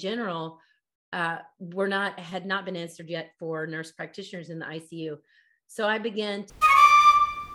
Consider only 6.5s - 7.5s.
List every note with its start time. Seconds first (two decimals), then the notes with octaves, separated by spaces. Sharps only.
6.62 D#6
6.69 C#6
6.76 D6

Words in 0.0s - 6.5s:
general uh, were not had not been answered yet for nurse practitioners in the ICU. So I began